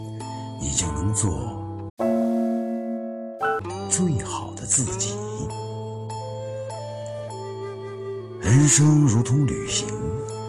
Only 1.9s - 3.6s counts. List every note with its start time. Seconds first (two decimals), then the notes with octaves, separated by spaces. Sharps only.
1.99 A#3 F4 C#5 E5
3.41 A4 G5 E6 F#6